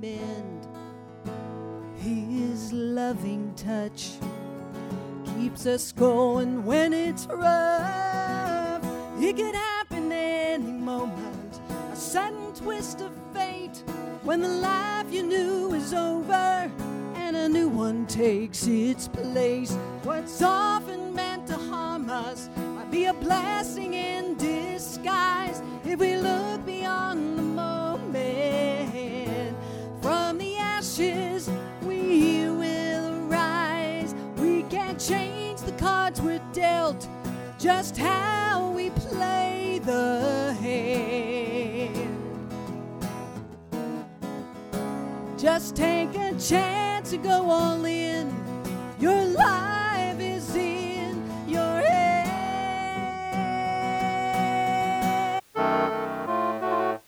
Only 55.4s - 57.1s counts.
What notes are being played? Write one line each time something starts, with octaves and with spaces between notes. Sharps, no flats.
F#2 D#3 A3 A4
F#2 D#3 A3
A2 A3 F4
A2 A3 F#4
F4
F#4